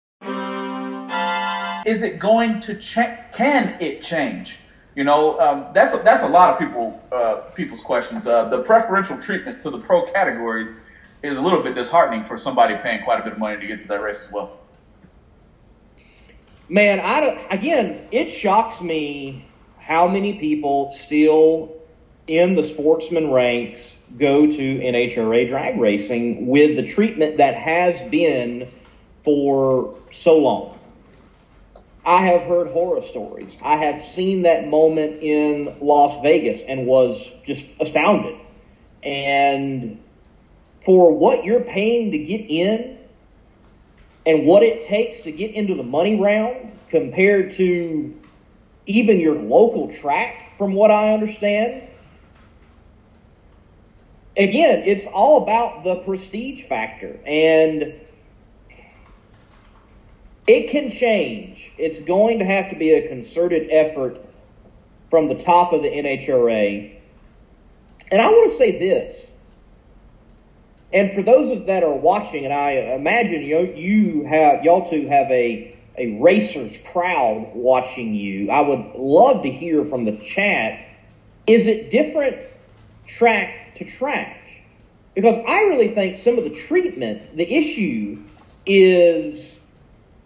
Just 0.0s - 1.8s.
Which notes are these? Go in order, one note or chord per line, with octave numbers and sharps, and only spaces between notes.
G3 C4
G3 C5 F5 A5 B5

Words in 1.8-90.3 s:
Is it going to change? Can it change? You know, um, that's a, that's a lot of people uh, people's questions. Uh, the preferential treatment to the pro categories is a little bit disheartening for somebody paying quite a bit of money to get to that race as well. Man, I don't, again, it shocks me how many people still in the sportsman ranks go to NHRA drag racing with the treatment that has been for so long. I have heard horror stories. I have seen that moment in Las Vegas and was just astounded. And for what you're paying to get in and what it takes to get into the money round compared to even your local track, from what I understand. Again, it's all about the prestige factor, and it can change. It's going to have to be a concerted effort from the top of the NHRA. And I want to say this. And for those of that are watching, and I imagine you you have y'all two have a a racers crowd watching you. I would love to hear from the chat. Is it different track to track? Because I really think some of the treatment, the issue is